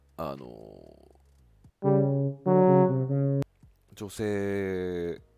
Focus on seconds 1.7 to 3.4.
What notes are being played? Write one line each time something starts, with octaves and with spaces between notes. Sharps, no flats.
C#3 G3
D3 F#3
C#3
C3
C#3